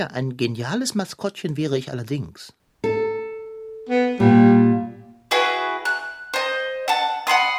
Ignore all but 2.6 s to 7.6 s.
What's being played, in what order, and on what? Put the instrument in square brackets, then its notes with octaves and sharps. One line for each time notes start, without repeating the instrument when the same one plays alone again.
[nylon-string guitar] A4
[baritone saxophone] B3
[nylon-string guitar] A#2 [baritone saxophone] G3
[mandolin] E4 F#4 G#4 B4
F#6
C5 D#5
F#5 A5
F#5 B5 C6 D#6